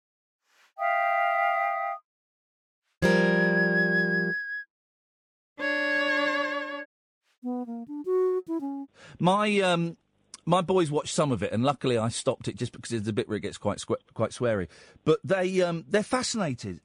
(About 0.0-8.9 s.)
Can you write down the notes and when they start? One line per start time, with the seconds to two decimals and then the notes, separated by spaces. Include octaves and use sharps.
0.78 E5 F5 G5 D#6
3.02 F3 G3 A#4 G#6
5.60 D4 C#5
7.43 B3
7.66 A#3
7.88 D4
8.05 F#4
8.48 E4
8.61 C#4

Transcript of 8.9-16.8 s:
My um my boys watched some of it, and luckily I stopped it just because it's a bit where it gets quite sque- quite sweary. But they um they're fascinated.